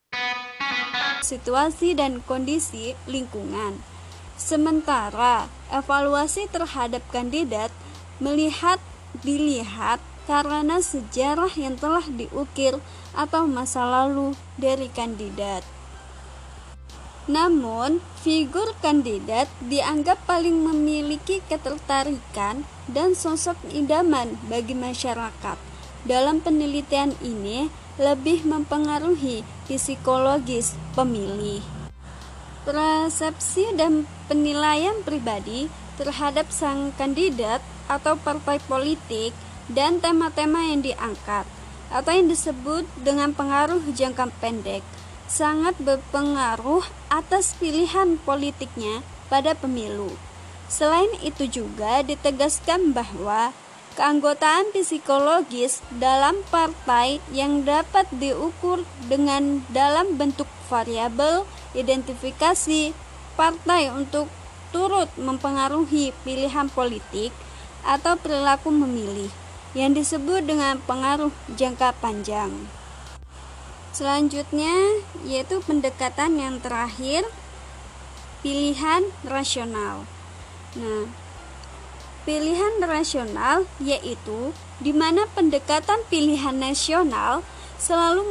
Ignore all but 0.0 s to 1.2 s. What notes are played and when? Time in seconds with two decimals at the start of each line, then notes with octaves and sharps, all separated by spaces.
0.13 B3
0.60 C#4
0.72 B3
0.94 B3
1.01 C#4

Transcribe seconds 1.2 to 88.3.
situasi dan kondisi lingkungan. Sementara evaluasi terhadap kandidat melihat dilihat karena sejarah yang telah diukir atau masa lalu dari kandidat. Namun, figur kandidat dianggap paling memiliki ketertarikan dan sosok idaman bagi masyarakat dalam penelitian ini lebih mempengaruhi psikologis pemilih. Persepsi dan penilaian pribadi terhadap sang kandidat atau partai politik dan tema-tema yang diangkat atau yang disebut dengan pengaruh jangka pendek sangat berpengaruh atas pilihan politiknya pada pemilu. Selain itu juga ditegaskan bahwa keanggotaan psikologis dalam partai yang dapat diukur dengan dalam bentuk variabel identifikasi partai untuk turut mempengaruhi pilihan politik atau perilaku memilih yang disebut dengan pengaruh jangka panjang. Selanjutnya yaitu pendekatan yang terakhir pilihan rasional. Nah, Pilihan rasional yaitu di mana pendekatan pilihan nasional selalu